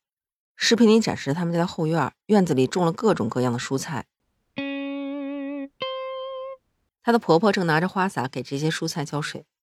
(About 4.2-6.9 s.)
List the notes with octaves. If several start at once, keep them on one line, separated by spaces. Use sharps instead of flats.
C#4
C5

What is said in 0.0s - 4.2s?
视频里展示他们家的后院，院子里种了各种各样的蔬菜，